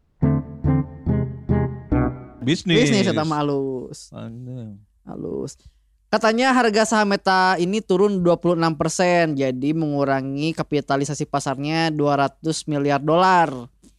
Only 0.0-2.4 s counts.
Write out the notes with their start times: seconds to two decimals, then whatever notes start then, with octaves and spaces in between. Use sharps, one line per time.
0.22 E2 D3 A3 C4
0.64 E2 D3 A3 C4
1.06 E2 C3 G#3
1.49 E2 C3 G#3
1.92 C2 B2 B3 D4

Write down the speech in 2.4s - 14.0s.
Bisnis. Bisnis eta mah halus. Anjing. Halus. Katanya harga saham Meta ini turun 26%, jadi mengurangi kapitalisasi pasarnya 200 miliar dolar.